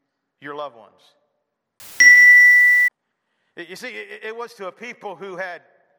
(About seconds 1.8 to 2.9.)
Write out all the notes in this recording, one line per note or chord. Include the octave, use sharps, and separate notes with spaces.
B6